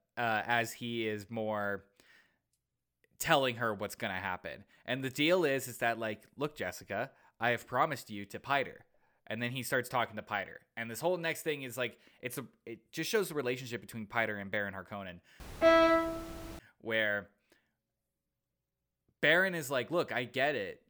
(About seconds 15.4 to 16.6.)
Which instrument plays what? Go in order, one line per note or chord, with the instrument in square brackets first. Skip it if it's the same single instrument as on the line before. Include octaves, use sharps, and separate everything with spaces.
[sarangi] E4